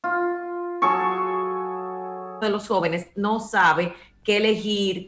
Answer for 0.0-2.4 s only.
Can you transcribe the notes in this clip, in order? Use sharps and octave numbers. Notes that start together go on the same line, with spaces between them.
F4
F#3 G#4 A4 C#6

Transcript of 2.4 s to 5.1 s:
de los jóvenes no sabe qué elegir,